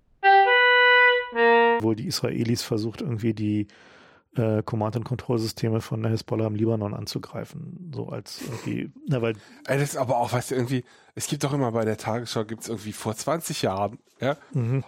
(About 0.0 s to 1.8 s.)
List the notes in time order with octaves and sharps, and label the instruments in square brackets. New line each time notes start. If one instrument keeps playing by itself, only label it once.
[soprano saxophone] G4
B4
A#3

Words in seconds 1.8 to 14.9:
wohl die Israelis versucht, irgendwie die äh, Command-and-Control-Systeme von der Hisbollah im Libanon anzugreifen. So als irgendwie, na, weil, Ey, das ist aber auch, weißt du, irgendwie, es gibt doch immer bei der Tagesschau, gibt's irgendwie vor 20 Jahren, ja? mhm.